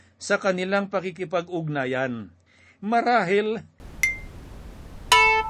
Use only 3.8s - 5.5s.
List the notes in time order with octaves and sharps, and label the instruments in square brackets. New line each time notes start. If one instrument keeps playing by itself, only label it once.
[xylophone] C7
[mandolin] A4 [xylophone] B5 F#7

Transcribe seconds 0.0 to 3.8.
sa kanilang pakikipag-ugnayan. Marahil,